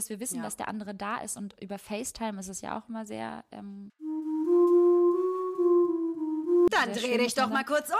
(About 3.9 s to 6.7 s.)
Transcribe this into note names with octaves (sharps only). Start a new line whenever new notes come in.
D#4
D#4
F4
F4
F#4
F4
E4
D#4
F4